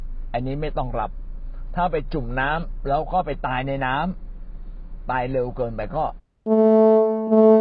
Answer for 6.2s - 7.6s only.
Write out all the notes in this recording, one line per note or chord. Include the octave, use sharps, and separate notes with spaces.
A3
A3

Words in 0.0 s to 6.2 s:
อันนี้ไม่ต้องรับถ้าไปจุ่มน้ำแล้วก็ไปตายในน้ำตายเร็วเกินไปก็